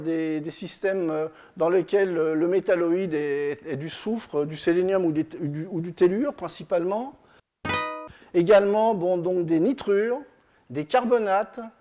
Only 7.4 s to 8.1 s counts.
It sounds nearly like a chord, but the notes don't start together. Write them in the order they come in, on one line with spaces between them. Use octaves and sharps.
D#4 B4 D#5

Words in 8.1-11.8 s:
Également, bon, donc des nitrures, des carbonates,